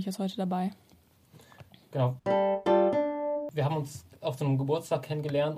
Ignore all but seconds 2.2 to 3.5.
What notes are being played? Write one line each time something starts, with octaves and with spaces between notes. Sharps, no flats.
G3 A4
G3 F4 A4
D4